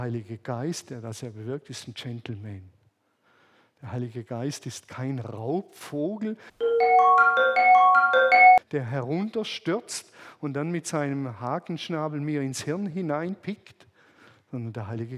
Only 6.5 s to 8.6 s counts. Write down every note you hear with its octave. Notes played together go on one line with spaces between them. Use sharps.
A#4
F#5
C#6
F6
C5
F#5
C#6
F6
C5
F#5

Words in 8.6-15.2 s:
der herunterstürzt und dann mit seinem Hakenschnabel mir ins Hirn hineinpickt, sondern der Heilige